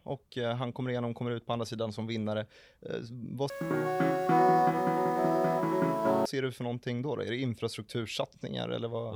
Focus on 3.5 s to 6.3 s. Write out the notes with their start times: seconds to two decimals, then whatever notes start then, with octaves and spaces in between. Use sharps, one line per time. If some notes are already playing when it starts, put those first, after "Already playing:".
Already playing: C#5
3.61 E3
3.70 B2 D#3
3.85 F#4
4.00 C#3 E3
4.29 E3 B3
4.38 F#3
4.48 E3
4.57 F#3
4.67 E3
4.73 F#3 B3
4.87 E3
4.96 F#3
5.05 E3
5.16 F#3 E4
5.24 E3
5.34 F#3
5.44 E3
5.52 F#3
5.61 E3 A3
5.72 F#3
5.82 C#3 E3
6.04 A2 C#3 F#3